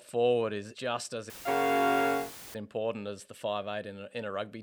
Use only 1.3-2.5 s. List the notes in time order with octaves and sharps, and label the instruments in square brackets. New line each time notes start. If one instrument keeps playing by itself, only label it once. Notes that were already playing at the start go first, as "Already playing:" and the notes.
[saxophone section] F#2 C#3 A#3 C#4 F#4 F5